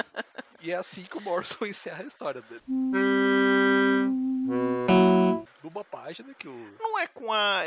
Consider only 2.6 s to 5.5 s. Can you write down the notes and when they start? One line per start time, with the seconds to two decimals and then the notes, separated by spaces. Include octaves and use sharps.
2.68 C4
2.94 G3
4.47 B2
4.89 F#3 A#3 E4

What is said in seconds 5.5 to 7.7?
numa página que o... Não é com a...